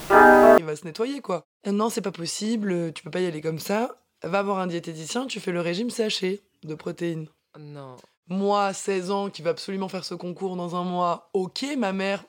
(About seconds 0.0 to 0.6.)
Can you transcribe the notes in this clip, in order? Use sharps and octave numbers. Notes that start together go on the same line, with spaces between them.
G3 B3 D#4 G#4
A3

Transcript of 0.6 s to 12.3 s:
il va se nettoyer, quoi. Non, c'est pas possible, tu peux pas y aller comme ça. Va voir un diététicien, tu fais le régime séché de protéines. Non. Moi, 16 ans, qui va absolument faire ce concours dans un mois, ok, ma mère,